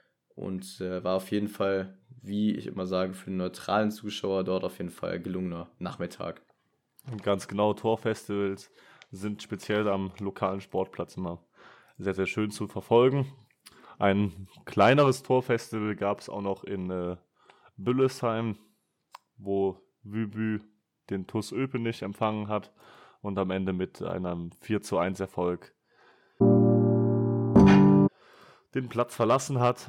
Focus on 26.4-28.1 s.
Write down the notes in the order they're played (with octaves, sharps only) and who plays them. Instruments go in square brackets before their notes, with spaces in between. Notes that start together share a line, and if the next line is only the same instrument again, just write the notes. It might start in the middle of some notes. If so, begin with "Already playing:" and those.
Already playing: [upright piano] A#2 G3 D4
D3 G3 D4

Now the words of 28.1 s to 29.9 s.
den Platz verlassen hat.